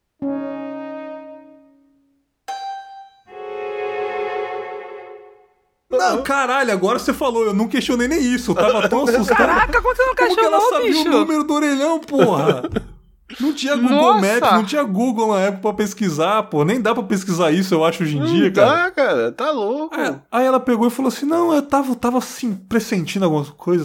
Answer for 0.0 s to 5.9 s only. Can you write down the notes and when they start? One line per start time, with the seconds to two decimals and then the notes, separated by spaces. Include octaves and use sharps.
0.22 C#4 D#4
2.48 G5
3.31 F#4 G#4 A4 C5 C#5